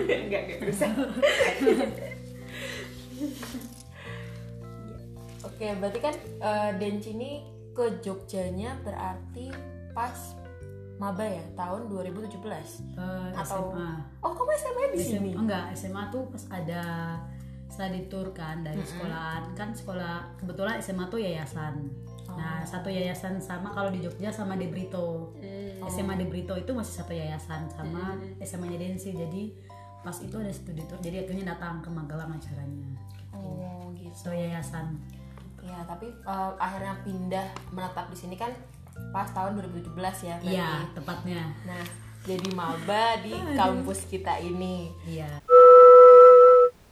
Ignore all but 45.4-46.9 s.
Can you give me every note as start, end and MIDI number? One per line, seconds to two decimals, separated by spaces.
45.49 46.64 71
45.49 46.64 88